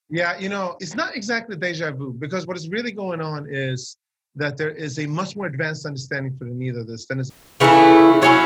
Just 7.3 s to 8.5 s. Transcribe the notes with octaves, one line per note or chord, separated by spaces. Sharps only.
C#3 E3 A3 E4
F#3 C#4 E4 C#5